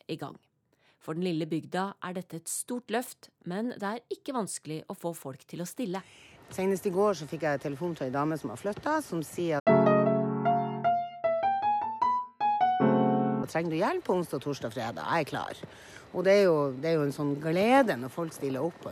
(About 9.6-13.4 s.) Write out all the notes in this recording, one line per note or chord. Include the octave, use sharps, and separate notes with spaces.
C#3 F#3 A3 E5
D#5
E5
F5
F5
E5
G5
G#5
A5
B5
G#5
F#5
C#3 F#3 A3 C4